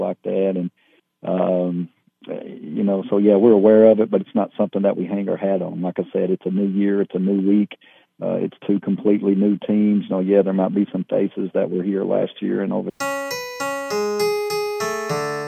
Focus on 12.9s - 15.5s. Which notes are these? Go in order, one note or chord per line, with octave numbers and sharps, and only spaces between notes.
C#4
B4
C#4
G#3
G#4
G#4
A3
D3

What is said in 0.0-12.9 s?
like that, and um, you know, so yeah, we're aware of it, but it's not something that we hang our hat on. Like I said, it's a new year, it's a new week. Uh, it's two completely new teams. You know, yeah, there might be some faces that were here last year and over